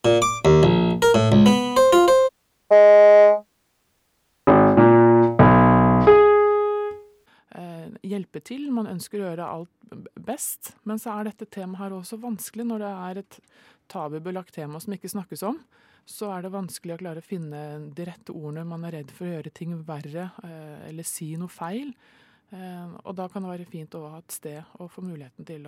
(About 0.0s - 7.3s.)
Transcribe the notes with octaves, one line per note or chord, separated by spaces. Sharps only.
A#2
D6
D#2
A#1
A#4
A2
C#2
B3
C5
F4
C5
G#3
G#1
A#2
B1
G#4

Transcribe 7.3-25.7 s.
eh, hjelpe til. Man ønsker å gjøre alt best. Men så er dette temaet her også vanskelig når det er et tabubelagt tema som ikke snakkes om. Så er det vanskelig å klare å finne de rette ordene. Man er redd for å gjøre ting verre eh, eller si noe feil. Eh, og da kan det være fint å ha et sted og få muligheten til